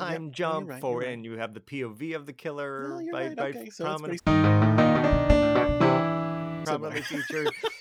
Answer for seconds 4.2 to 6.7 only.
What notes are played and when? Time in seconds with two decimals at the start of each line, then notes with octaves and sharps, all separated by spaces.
4.27 G2 D#3 D#4
4.44 G#2
4.61 A2
4.78 A#2 D#3 D#4
4.95 B2
5.04 D4
5.12 B2
5.29 A#2 D4
5.42 A2
5.55 B2
5.68 B2
5.80 C3 E3 E4